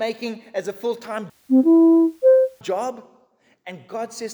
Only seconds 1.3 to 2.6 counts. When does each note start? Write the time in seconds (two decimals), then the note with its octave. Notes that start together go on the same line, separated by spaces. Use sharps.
1.50 C4
1.64 E4
2.23 C5